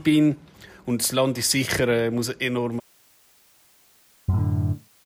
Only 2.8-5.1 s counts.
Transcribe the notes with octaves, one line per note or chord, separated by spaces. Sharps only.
F#2 A2 D3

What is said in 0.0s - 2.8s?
bin. Und das Land ist sicher, äh, muss enorm